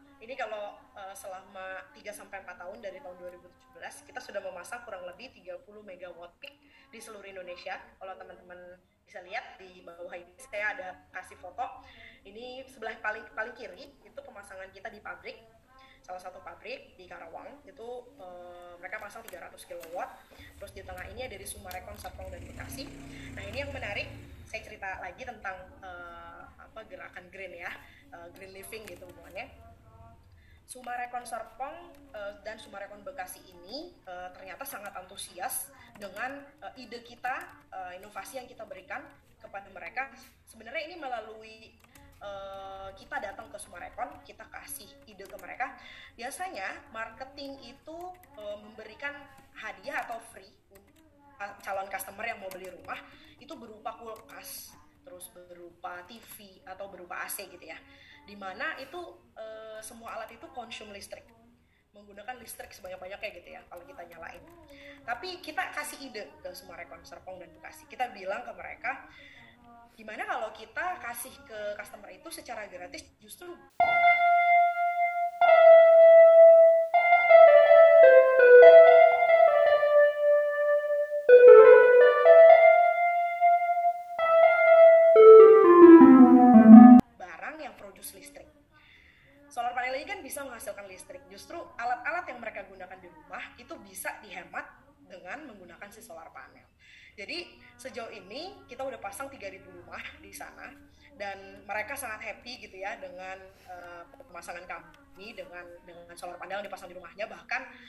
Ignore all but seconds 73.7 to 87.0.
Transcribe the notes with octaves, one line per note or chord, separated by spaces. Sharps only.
F5
F5
F5
E5
F5
F5
E5
D5
E5
C5
B4
E5
F5
F5
E5
D5
D5
B4
A4
C5
B4
B4
D5
E5
F5
E5
F5
E5
A4
G4
F4
E4
C4
B3
B3
A3
B3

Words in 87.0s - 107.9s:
barang yang produce listrik? Solar panel ini kan bisa menghasilkan listrik. Justru alat-alat yang mereka gunakan di rumah itu bisa dihemat dengan menggunakan si solar panel jadi sejauh ini kita udah pasang 3000 rumah di sana dan mereka sangat happy gitu ya dengan uh, pemasangan kami dengan dengan solar panel yang dipasang di rumahnya. Bahkan